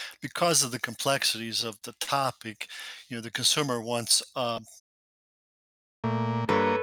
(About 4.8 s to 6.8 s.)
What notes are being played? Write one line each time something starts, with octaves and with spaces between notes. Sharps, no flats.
A#2 A3
G2 A#3 A4 B4 C#5